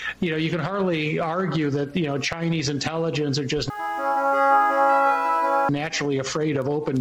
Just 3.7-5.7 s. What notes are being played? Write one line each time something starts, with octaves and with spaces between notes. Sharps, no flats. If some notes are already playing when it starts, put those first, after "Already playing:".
Already playing: G#4
E4
C#4
C#4
G#4
E4
C#4
E5
B4
E4
C#4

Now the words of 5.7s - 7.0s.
naturally afraid of open